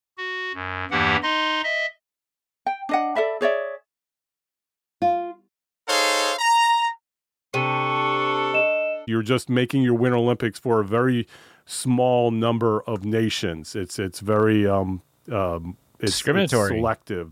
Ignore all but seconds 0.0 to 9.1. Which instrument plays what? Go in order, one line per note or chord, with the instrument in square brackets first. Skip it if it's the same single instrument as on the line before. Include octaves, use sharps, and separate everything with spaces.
[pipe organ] F#4
F#2
E2 G2 E3 A#3 G4 F#5
D#4 D#5 C6
D#5 E5
[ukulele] G5
D4 D#5 F#5
A4 D5 E5 B5
G#4 C#5 D5 E5
[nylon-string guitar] F4
[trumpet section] D#4 G#4 A4 C5 C#5 F5
A#5
[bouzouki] C3 [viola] D4 A4 [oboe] C#6 [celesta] D#7
[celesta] D#5 E7